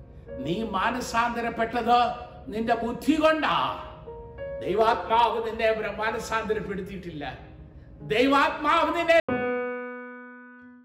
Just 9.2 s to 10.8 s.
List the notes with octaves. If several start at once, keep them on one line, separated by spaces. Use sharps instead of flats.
B3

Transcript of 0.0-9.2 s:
നീ മാനസാന്തരപ്പെട്ടത് നിന്റെ ബുദ്ധി കൊണ്ടാ. ദൈവാത്മാവ് നിന്നെ മാനസാന്തരപ്പെടുത്തിയിട്ടില്ല. ദൈവാത്മാവ് നിന്നെ